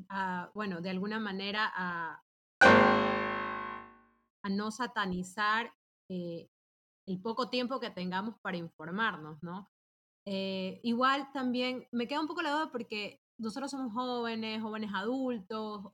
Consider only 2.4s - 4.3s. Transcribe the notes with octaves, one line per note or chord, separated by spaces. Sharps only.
G#1 A#3 C4 G5 F#6